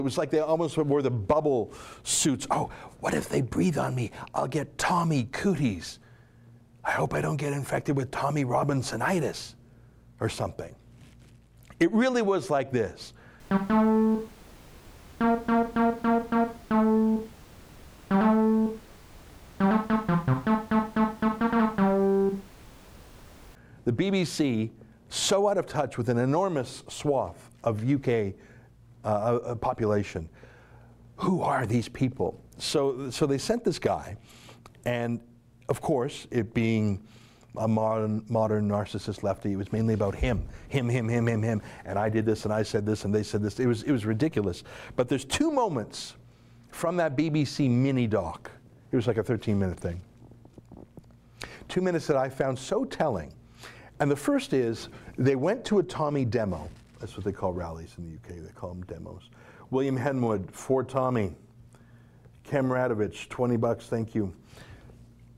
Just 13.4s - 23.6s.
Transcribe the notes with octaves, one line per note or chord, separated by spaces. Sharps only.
G3
A3
A#3
A#3
A#3
A#3
A#3
A3
G3
A3
G3
A3
A3
F3
C3
A3
A3
A3
A3
A#3
A#3
A3
G3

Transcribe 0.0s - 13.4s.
It was like they almost wore the bubble suits. Oh, what if they breathe on me? I'll get Tommy cooties. I hope I don't get infected with Tommy Robinsonitis or something. It really was like this